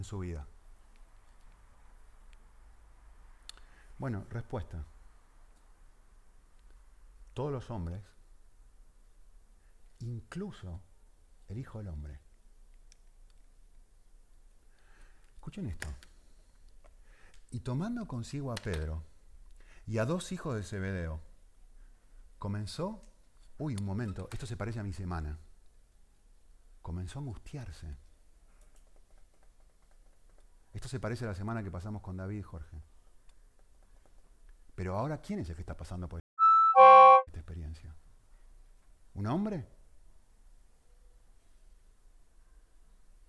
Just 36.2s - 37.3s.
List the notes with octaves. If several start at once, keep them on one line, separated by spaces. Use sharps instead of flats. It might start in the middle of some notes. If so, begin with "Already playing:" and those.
E6
C5 G5 C#6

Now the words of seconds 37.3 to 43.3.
esta experiencia? ¿Un hombre?